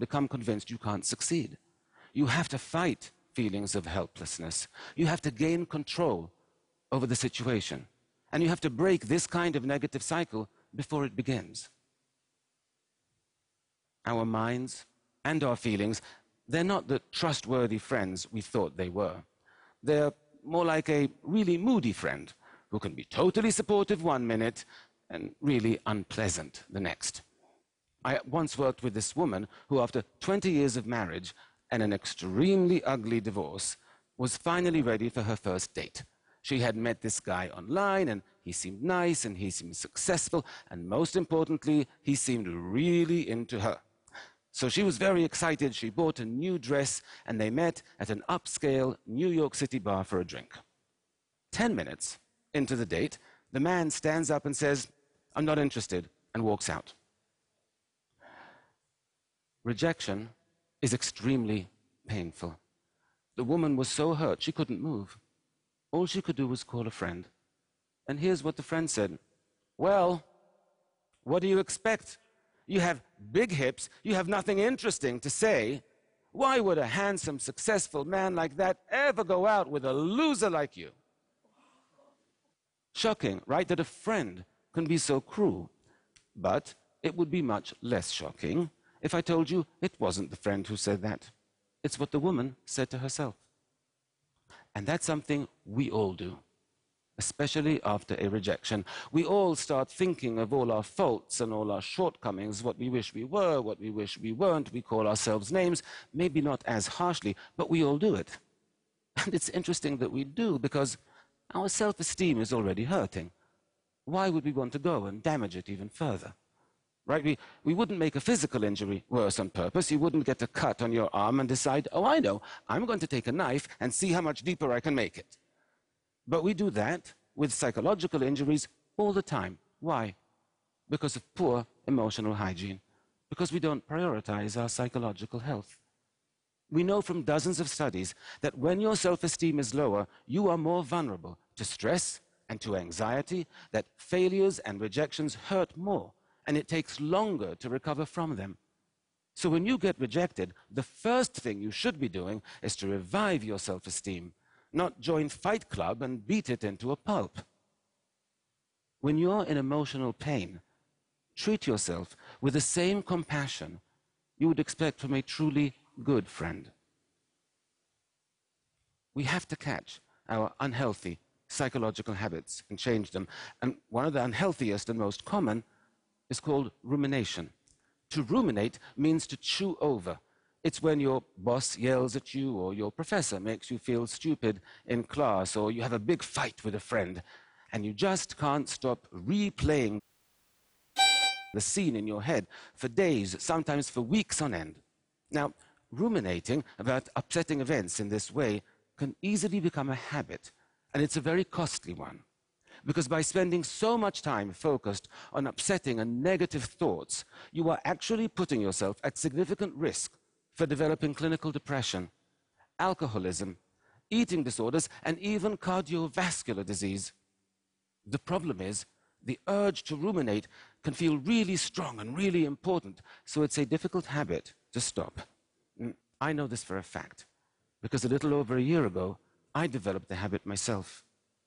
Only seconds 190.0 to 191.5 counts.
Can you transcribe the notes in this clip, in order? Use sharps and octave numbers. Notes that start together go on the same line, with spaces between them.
G5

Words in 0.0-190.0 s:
become convinced you can't succeed. You have to fight feelings of helplessness. You have to gain control over the situation. And you have to break this kind of negative cycle before it begins. Our minds and our feelings, they're not the trustworthy friends we thought they were. They're more like a really moody friend who can be totally supportive one minute and really unpleasant the next. I once worked with this woman who, after 20 years of marriage and an extremely ugly divorce, was finally ready for her first date. She had met this guy online, and he seemed nice, and he seemed successful, and most importantly, he seemed really into her. So she was very excited. She bought a new dress, and they met at an upscale New York City bar for a drink. Ten minutes into the date, the man stands up and says, I'm not interested, and walks out. Rejection is extremely painful. The woman was so hurt she couldn't move. All she could do was call a friend. And here's what the friend said Well, what do you expect? You have big hips, you have nothing interesting to say. Why would a handsome, successful man like that ever go out with a loser like you? Shocking, right? That a friend can be so cruel. But it would be much less shocking if I told you it wasn't the friend who said that. It's what the woman said to herself. And that's something we all do, especially after a rejection. We all start thinking of all our faults and all our shortcomings, what we wish we were, what we wish we weren't. We call ourselves names, maybe not as harshly, but we all do it. And it's interesting that we do because our self esteem is already hurting. Why would we want to go and damage it even further? right? We, we wouldn't make a physical injury worse on purpose. You wouldn't get a cut on your arm and decide, oh, I know, I'm going to take a knife and see how much deeper I can make it. But we do that with psychological injuries all the time. Why? Because of poor emotional hygiene. Because we don't prioritize our psychological health. We know from dozens of studies that when your self esteem is lower, you are more vulnerable to stress and to anxiety, that failures and rejections hurt more and it takes longer to recover from them. So when you get rejected, the first thing you should be doing is to revive your self esteem, not join Fight Club and beat it into a pulp. When you're in emotional pain, treat yourself with the same compassion you would expect from a truly good friend. We have to catch our unhealthy psychological habits and change them. And one of the unhealthiest and most common is called rumination. To ruminate means to chew over. It's when your boss yells at you, or your professor makes you feel stupid in class, or you have a big fight with a friend, and you just can't stop replaying